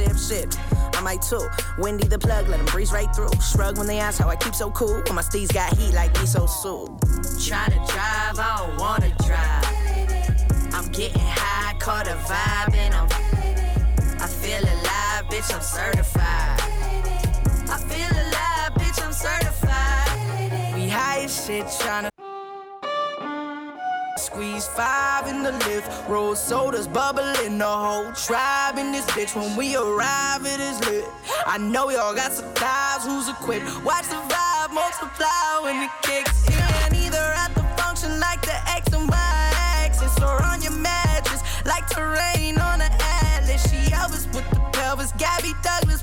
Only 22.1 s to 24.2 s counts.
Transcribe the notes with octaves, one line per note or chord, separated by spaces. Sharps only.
G4
D5
D4
F#5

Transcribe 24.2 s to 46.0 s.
squeeze five in the lift. Roll sodas bubbling, the whole tribe in this bitch. When we arrive, it is lit. I know y'all got some guys who's equipped. Watch the vibe multiply when it kicks in. Either at the function like the X and Y axis, or on your mattress like terrain on an atlas. She Elvis with the pelvis, Gabby Douglas